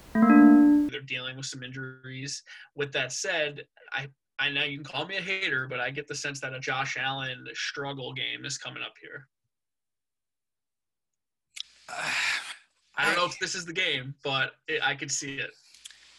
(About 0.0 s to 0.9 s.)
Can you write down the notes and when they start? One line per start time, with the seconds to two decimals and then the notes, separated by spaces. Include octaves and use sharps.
0.15 A3
0.22 A#3
0.30 D4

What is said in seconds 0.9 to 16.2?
They're dealing with some injuries. With that said, I I know you can call me a hater, but I get the sense that a Josh Allen struggle game is coming up here. I don't know if this is the game, but it, I could see it.